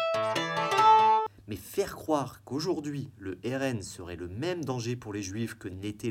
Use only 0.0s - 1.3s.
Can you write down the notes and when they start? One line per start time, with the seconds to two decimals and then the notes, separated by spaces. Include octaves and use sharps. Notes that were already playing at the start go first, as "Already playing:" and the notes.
Already playing: E5
0.14 A2
0.36 E3 D5
0.57 A3
0.71 G4
0.77 A2 A4
0.99 A3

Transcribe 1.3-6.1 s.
mais faire croire qu'aujourd'hui le RN serait le même danger pour les juifs que n'était